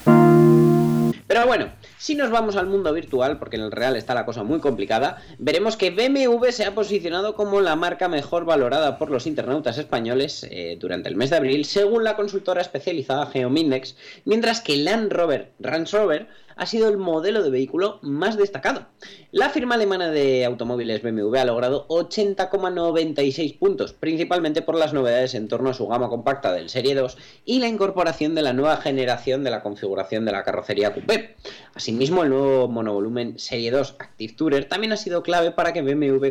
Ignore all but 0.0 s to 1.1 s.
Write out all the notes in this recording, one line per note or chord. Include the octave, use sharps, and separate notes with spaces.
D#3 A#3 F4